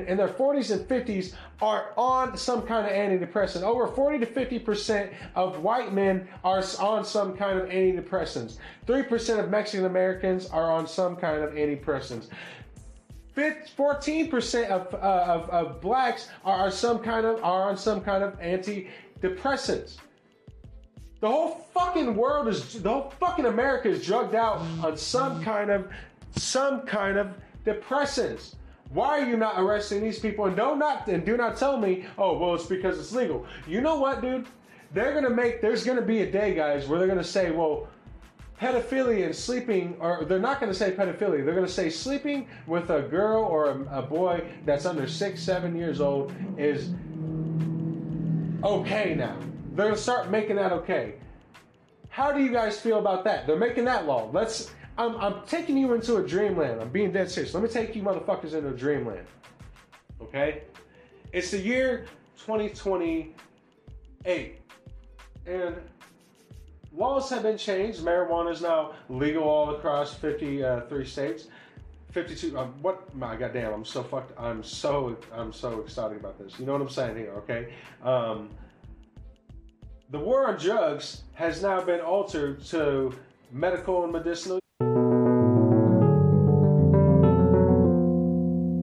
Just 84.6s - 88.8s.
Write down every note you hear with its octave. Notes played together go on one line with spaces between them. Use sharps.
B2 A4
B2
B2
B2
A2
A2
A2
F#3
D3 G#4
G2
G2
D3
G3
F2
G3
F2
B2 A4
F#3
F#3
B3
F3